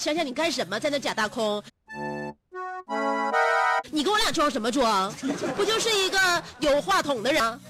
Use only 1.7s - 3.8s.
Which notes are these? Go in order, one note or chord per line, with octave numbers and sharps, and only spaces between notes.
D2 A5
F#4
A3 C#4 B5
A#4 D#5 E5 F#5 G5 B5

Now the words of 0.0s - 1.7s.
想想你干什么在那假大空？